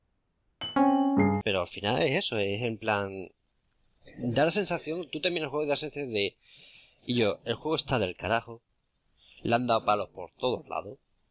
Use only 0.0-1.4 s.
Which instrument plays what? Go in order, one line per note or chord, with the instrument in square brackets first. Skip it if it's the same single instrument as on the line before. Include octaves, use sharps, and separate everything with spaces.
[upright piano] F#7
[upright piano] C4 [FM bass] C#4
[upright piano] G2 G#4 C7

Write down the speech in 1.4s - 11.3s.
Pero al final es eso, es en plan... Da la sensación, tú terminas el juego da la sensación de... Y yo, el juego está del carajo. Le han dado palos por todos lados.